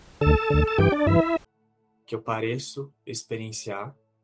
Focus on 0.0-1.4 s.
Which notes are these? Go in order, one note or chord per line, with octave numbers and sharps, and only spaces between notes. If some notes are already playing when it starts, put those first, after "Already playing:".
D2 D3 A4 A5
D2 D3
A5
G2 E3 G4 G5
D4 D5
G2 E3 E4 E5